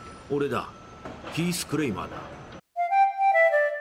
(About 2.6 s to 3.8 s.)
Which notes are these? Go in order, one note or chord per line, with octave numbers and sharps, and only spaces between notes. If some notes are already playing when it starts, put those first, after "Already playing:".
F5
G5
G5
E5
D5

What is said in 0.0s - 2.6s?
俺だ。キース・クレイマーだ。